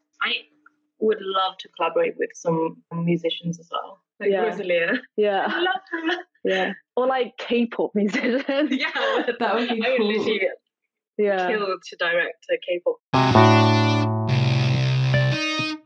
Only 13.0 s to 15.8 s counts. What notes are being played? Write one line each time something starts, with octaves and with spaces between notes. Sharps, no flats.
C3 F#3 G#3 G#5
A2 D4 F#4
C2
D5
D#4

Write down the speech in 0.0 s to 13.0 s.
i would love to collaborate with some musicians as well like yeah. Rosalia. Yeah. I love her. Yeah. Or like K-pop musicians. yeah, that would be I cool. yeah. Killed to direct a K-pop